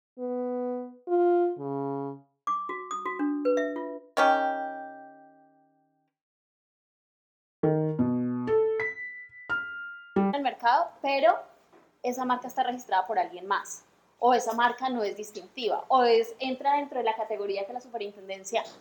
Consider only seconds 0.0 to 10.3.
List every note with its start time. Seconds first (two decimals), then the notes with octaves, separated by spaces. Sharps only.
0.19 B3
1.08 F4
1.58 C#3
2.47 D6
2.69 F#4
2.91 D#6
3.06 F#4
3.19 D4
3.45 B4
3.57 E5
3.76 F4
4.17 D#3 C#4 G4
7.63 D#3
7.99 B2
8.47 A4
8.80 B6
9.50 F6
10.16 G3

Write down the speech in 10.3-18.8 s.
el mercado, pero esa marca está registrada por alguien más o esa marca no es distintiva, o es, entra dentro de la categoría que la superintendencia